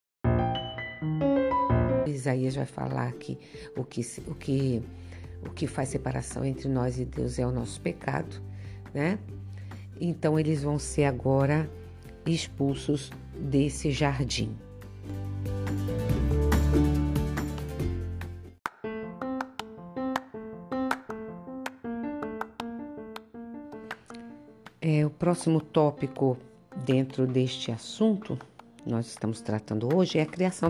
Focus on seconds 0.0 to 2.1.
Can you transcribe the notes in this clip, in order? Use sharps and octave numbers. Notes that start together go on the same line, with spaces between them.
A#1
G5
F#7
B6
D#3
C#4
C5
B5
A#1
C4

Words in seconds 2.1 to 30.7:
Isaías vai falar que o que, o que o que faz separação entre nós e Deus é o nosso pecado, né? Então eles vão ser agora expulsos desse jardim. É, o próximo tópico dentro deste assunto nós estamos tratando hoje é a criação